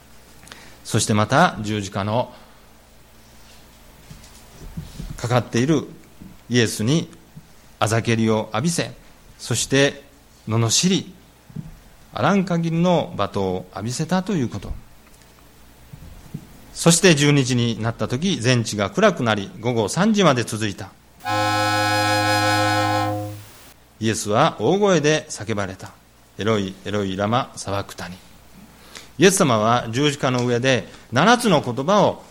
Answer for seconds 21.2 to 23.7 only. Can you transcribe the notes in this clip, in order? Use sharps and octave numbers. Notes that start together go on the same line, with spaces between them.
G#2 C4 F#5 G#5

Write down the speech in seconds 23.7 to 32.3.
イエスは大声で叫ばれた。エロイ、エロイ、ラマ、サバクタニ。イエス様は十字架の上で7つの言葉